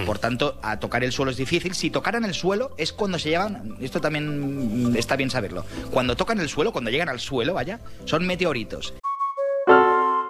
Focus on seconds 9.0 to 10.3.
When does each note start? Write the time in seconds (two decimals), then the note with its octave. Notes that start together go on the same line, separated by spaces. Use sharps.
9.04 C#6
9.20 C#6
9.37 C#5
9.67 F#4 A4 C6 F6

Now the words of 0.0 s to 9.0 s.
Por tanto, a tocar el suelo es difícil. Si tocaran el suelo es cuando se llevan, esto también está bien saberlo, cuando tocan el suelo, cuando llegan al suelo, vaya, son meteoritos.